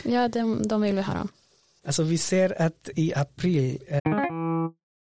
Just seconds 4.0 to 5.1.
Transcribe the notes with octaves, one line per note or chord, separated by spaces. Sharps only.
D#3
G#3
C#4
F4
E3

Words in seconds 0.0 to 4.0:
Ja, de, de vill vi höra om. Alltså vi ser att i april